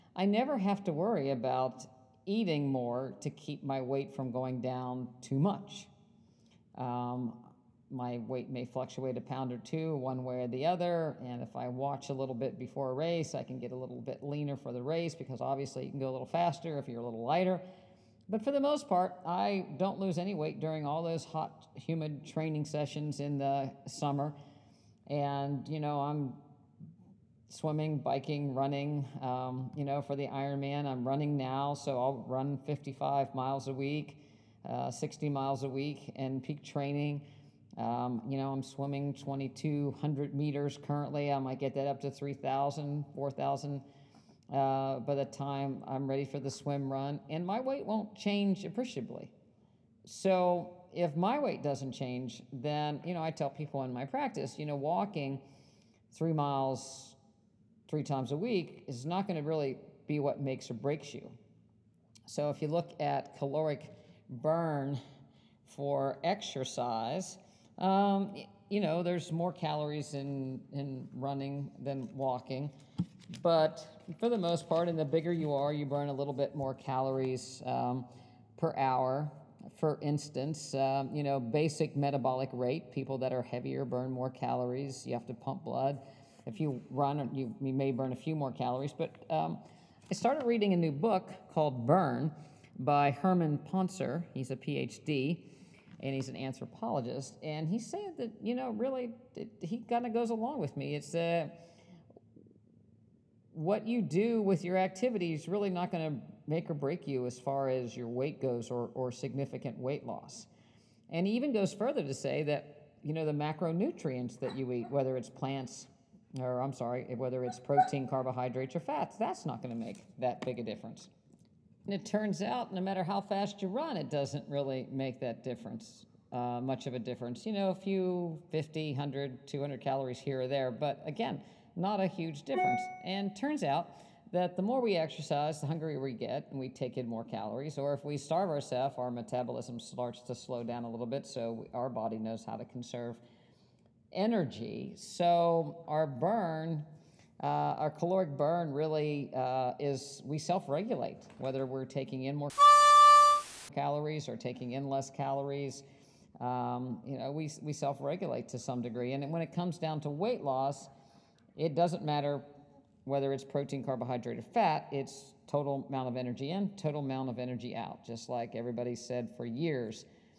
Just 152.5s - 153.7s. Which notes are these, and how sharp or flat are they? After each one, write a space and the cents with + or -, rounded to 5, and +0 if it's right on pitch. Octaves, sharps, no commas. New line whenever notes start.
D5 +0 D6 +0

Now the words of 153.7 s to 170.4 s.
calories or taking in less calories. Um, you know, we, we self regulate to some degree. And when it comes down to weight loss, it doesn't matter whether it's protein, carbohydrate, or fat, it's total amount of energy in, total amount of energy out, just like everybody said for years.